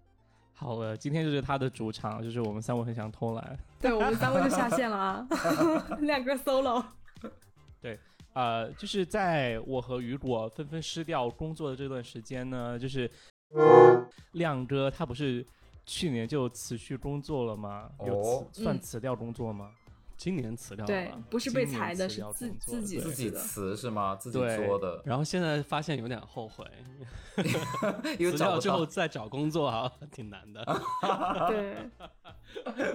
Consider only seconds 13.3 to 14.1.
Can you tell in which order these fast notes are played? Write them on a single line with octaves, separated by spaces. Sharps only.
D#3 F4 E3 B2 B3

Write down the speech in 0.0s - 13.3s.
好了，今天就是他的主场，就是我们三位很想偷懒， 对我们三位就下线了啊，亮哥 solo。对。呃，就是在我和雨果纷纷失掉工作的这段时间呢，就是